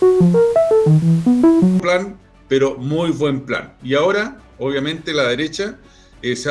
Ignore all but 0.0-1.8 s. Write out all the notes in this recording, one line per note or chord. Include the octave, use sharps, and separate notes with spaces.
F#4
F3
A#4
E5
A4
D#3
E3
B3
E4
F#3